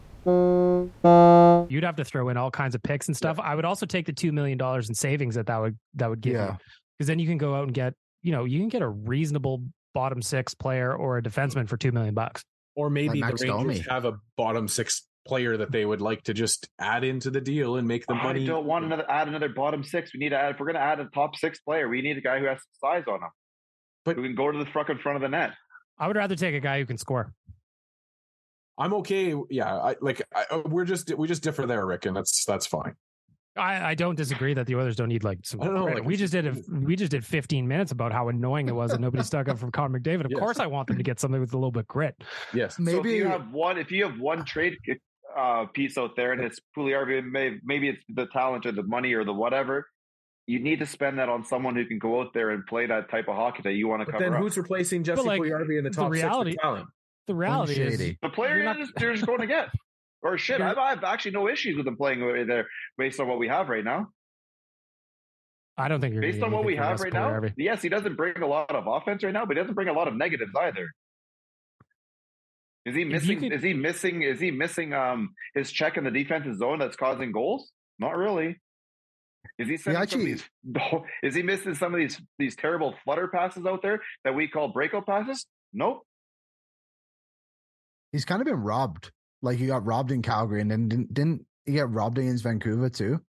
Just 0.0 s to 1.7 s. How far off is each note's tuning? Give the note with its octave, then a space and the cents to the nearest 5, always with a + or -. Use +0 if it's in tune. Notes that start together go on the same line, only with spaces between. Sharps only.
F3 +40
F3 -25